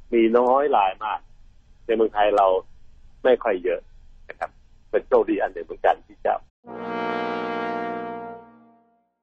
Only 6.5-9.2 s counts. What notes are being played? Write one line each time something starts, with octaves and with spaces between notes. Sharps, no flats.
B1 A#3